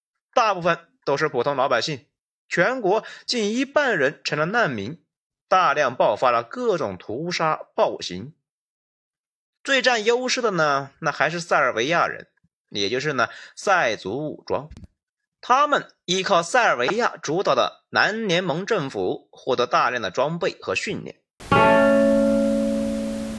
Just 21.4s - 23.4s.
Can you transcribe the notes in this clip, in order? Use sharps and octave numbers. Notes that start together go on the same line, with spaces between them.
A3 C#4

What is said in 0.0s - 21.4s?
大部分都是普通老百姓，全国近一半人成了难民，大量爆发了各种屠杀暴行。最占优势的呢，那还是塞尔维亚人，也就是呢塞族武装，他们依靠塞尔维亚主导的南联盟政府获得大量的装备和训练，